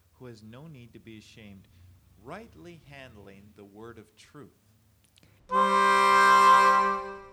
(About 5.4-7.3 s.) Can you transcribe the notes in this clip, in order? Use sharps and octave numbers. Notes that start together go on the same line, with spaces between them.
G3 C5